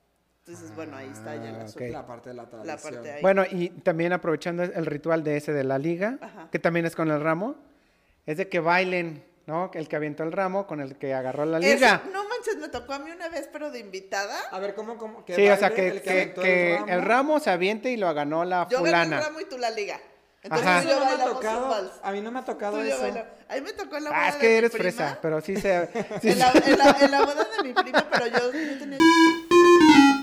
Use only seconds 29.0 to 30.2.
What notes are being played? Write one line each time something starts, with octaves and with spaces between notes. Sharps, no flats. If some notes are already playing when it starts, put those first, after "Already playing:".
Already playing: E4
F4
F4
D#4
D4
C#4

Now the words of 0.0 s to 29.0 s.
Entonces, bueno, ahí está ya el Ah, azul. ok. La parte de la tradición. La parte ahí. Bueno, y también aprovechando el ritual de ese de la liga, Ajá. que también es con el ramo, es de que bailen, ¿no? El que avientó el ramo con el que agarró la Eso- liga. no manches, me tocó a mí una vez, pero de invitada. A ver, ¿cómo, cómo? que Sí, o sea, que, el que- aventó que el, ramo. se aviente y lo ganó la Yo gané el fulana. ramo y tú la liga. Entonces Ajá. yo no me ha tocado. A mí no me ha tocado Tú yo eso. A mí me tocó en la boda Ah, es de que mi eres prima. fresa, pero sí se... sí en, la, en la- en la boda de mi prima, pero yo, yo tenía